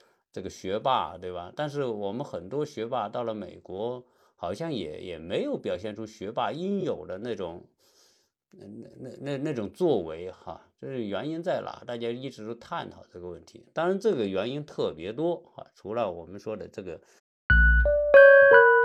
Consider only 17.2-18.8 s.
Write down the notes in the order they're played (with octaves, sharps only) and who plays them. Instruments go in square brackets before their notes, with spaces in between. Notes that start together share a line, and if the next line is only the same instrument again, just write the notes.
[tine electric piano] A#1 F#6
D5
[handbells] C#5 G6
[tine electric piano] A#4 B5 F#6